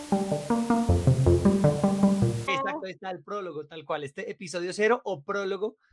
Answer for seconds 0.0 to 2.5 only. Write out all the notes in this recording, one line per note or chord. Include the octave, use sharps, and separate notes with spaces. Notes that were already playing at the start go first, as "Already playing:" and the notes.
Already playing: D4
G3
D3
A#3
A#3
F2
C3
F2
G3
D3
G3
G3
A#2